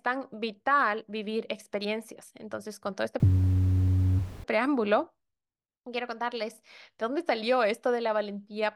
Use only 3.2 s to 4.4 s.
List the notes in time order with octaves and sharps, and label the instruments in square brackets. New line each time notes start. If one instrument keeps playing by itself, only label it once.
[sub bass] F#2